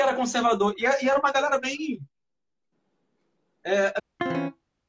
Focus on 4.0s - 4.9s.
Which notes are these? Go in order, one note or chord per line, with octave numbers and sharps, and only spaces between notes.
E3 C4 C#4 F4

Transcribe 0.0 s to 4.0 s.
era conservador, e, era uma galera bem é,